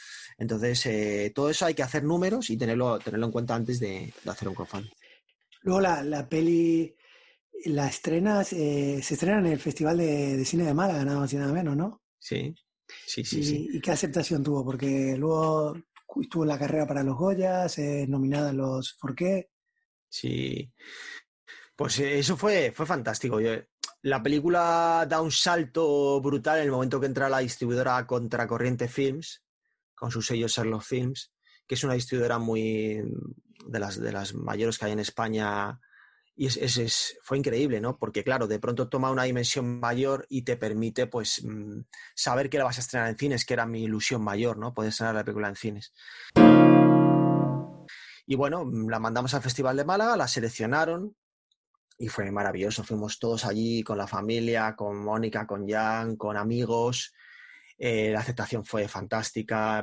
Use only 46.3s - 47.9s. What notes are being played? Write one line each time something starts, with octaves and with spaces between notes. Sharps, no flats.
C#3 F3 A#3 D#4 F4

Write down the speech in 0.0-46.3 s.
Entonces, eh, todo eso hay que hacer números y tenerlo, tenerlo en cuenta antes de, hacer un crowdfunding. Luego la, la peli, la estrenas, eh, se estrena en el Festival de, Cine de Málaga, nada más y nada menos, ¿no? Sí, sí, sí. ¿Y, sí. ¿y qué aceptación tuvo? Porque luego estuvo en la carrera para los Goyas, eh, nominada en los ¿Por qué? Sí. Pues eh, eso fue, fue fantástico. la película da un salto brutal en el momento que entra la distribuidora Contracorriente Films, con su sello Sherlock Films, que es una distribuidora muy de las, de las mayores que hay en España y es, fue increíble, ¿no? Porque claro, de pronto toma una dimensión mayor y te permite, pues, mm, saber que la vas a estrenar en cines, que era mi ilusión mayor, ¿no? Poder estrenar la película en cines.